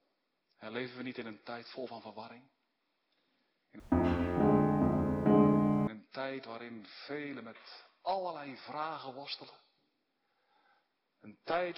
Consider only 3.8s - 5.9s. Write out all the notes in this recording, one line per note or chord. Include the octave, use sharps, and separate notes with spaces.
F2
D3 G#3
F2
D3 G#3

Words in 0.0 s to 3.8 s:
En leven we niet in een tijd vol van verwarring? In